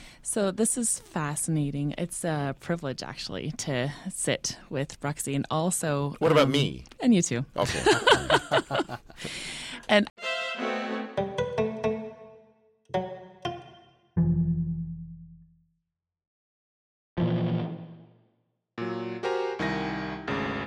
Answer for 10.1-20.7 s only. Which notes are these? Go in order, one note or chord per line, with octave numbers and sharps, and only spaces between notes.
C5 E5 F5
A3 B3 C4 D#4 F#4 C#5
G3
B4
A3
A3
F#3
F4
F1 D2 E3 F3
A#2 E3 F3
A#2 F#3
F#4 G4 A#4 C5 G#5 A#5
C2 D#3 E4 G#5 A#6
G#1 D2 C#3